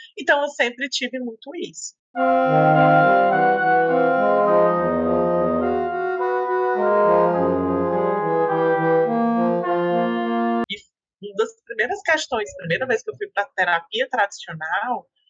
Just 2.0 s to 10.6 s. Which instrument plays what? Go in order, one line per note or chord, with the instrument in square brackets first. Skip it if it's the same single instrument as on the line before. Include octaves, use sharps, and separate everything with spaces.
[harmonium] C4 [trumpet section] F4 F5
[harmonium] D#3
[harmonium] C4 [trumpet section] F4 F5
[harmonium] G3
[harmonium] E3 [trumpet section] F#4 F#5
[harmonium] E3
[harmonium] C4 [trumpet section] F4 F5
[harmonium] G#3
[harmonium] F3 [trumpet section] D#4 D#5
[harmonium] E2
[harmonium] F3 [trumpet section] D#4 D#5
[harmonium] E2
[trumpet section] F4 F5 [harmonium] F#4
[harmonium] F#4
[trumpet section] B3 B4 [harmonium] F#4
[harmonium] F#4
[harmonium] G#3 [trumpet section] A#3 A#4
[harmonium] F3
[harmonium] F#2 [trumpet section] G#3 G#4
[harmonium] F3
[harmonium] G3 [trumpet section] G#3 G#4
[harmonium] E3
[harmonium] E3 [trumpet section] G3 G4
[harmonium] E3
A#3
F3
[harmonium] F3 [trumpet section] F4
[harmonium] A#3
A#3